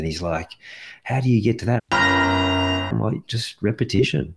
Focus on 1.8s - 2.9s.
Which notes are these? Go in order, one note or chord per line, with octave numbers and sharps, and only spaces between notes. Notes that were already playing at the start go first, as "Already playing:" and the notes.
G1 F#2 A#5 B5 F6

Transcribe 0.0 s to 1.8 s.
And he's like, How do you get to that?